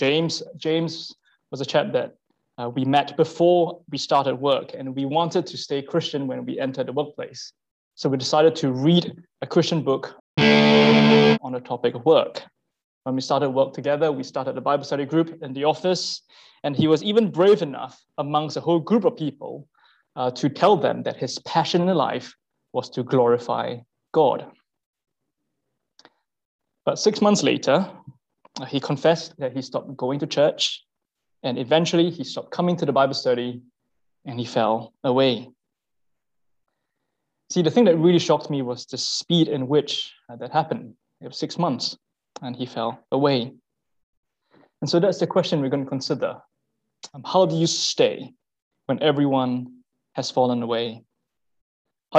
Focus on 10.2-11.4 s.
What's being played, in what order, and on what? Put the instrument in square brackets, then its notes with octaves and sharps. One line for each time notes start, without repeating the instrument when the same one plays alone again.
[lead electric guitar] D3 A3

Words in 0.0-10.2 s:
James. James was a chap that uh, we met before we started work, and we wanted to stay Christian when we entered the workplace. So we decided to read a Christian book